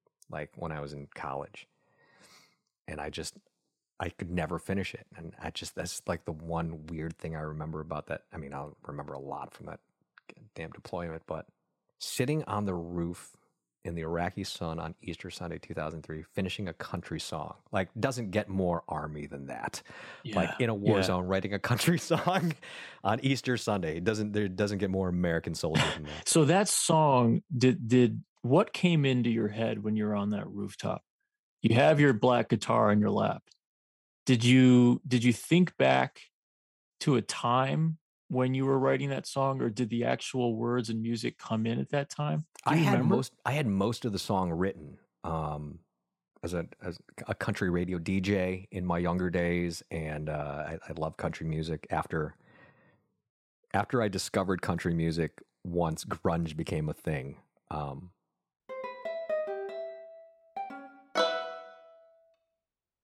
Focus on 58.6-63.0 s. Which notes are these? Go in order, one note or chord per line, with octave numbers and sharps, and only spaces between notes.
C5
B4
E5
D#5
G4
E5
G5
C#4
B4 E5 F#5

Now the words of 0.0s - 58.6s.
like when I was in college. And I just, I could never finish it. And I just, that's like the one weird thing I remember about that. I mean, I'll remember a lot from that damn deployment, but sitting on the roof in the Iraqi sun on Easter Sunday 2003, finishing a country song, like doesn't get more army than that. Like in a war yeah. zone, writing a country song on Easter Sunday, it doesn't, there doesn't get more American soldier than that. So that song did did what came into your head when you're on that rooftop? You have your black guitar in your lap. Did you did you think back to a time when you were writing that song or did the actual words and music come in at that time? I had remember? most I had most of the song written. Um, as a as a country radio DJ in my younger days, and uh, I, I love country music. After after I discovered country music, once grunge became a thing, um,